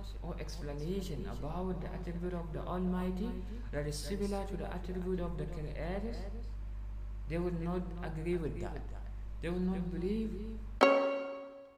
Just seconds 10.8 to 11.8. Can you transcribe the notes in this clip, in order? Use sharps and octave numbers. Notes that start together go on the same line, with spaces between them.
C#4 C#5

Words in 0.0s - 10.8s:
or explanation about the attribute of the Almighty that is similar to the attribute of the Creator, they would not agree with that. They would not believe